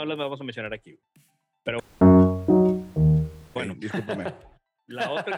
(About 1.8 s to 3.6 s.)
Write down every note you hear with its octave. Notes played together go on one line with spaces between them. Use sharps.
F#2
F#3 D#4
D#2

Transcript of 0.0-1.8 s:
las vamos a mencionar aquí. güey. Pero